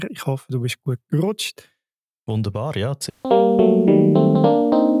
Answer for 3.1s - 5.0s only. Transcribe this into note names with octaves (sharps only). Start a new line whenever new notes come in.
C4
G3 A#3
F#3 A3
D#3 G3
A3 C4
C4
A#3 D4
C4 D#4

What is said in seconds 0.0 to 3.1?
Ich hoffe, du bist gut gerutscht. Wunderbar, ja.